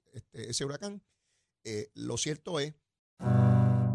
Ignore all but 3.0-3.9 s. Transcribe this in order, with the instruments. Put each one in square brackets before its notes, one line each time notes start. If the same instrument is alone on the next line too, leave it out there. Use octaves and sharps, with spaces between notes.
[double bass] G2 B2